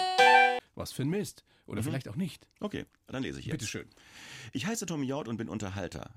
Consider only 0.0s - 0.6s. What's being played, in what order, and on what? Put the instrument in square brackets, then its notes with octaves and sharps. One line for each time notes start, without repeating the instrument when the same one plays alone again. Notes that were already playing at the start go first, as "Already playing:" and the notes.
Already playing: [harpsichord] F#4
[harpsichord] B3 [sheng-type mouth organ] G5
[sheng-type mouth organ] A5
G5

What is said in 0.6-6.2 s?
was für ein Mist. Oder vielleicht auch nicht. Okay, dann lese ich jetzt. Bitteschön. Ich heiße Tommy Jaud und bin Unterhalter.